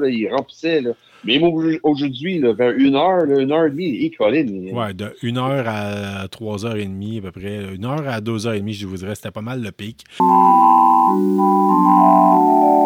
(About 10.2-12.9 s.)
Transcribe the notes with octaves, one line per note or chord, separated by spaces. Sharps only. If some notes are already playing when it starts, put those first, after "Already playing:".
Already playing: F#3 C4 F#4 A5 C6
G5 B5
B3 E4 G5 B5
A5 C6
G3 D4 F#4
G5 B5
F#3 B3 D4 A5 C6
G5 B5
F#5
E5 G5
A3 D4 F#4 F#5 A5
E5 G5
D5 F#5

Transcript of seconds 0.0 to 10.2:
là, il remplissait. Là. Même au- aujourd'hui, vers une heure, là, une heure et demie, et Colin, il- Ouais, de 1h à 3h30 à peu près. 1h à 2h30, je vous dirais, c'était pas mal le pic.